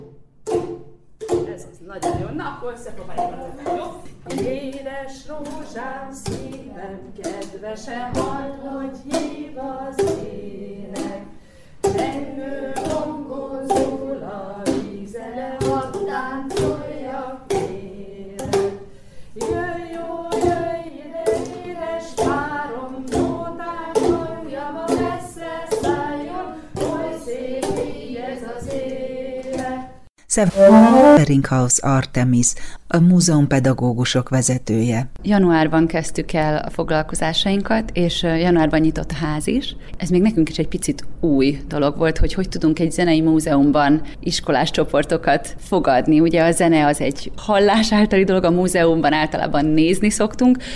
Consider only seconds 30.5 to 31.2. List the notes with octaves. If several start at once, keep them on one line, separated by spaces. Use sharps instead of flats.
G3
A3
A#3
C4
D4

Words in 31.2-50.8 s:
Severinkhaus Artemis, a múzeumpedagógusok vezetője. Januárban kezdtük el a foglalkozásainkat, és januárban nyitott a ház is. Ez még nekünk is egy picit új dolog volt, hogy hogy tudunk egy zenei múzeumban iskolás csoportokat fogadni. Ugye a zene az egy hallás általi dolog, a múzeumban általában nézni szoktunk,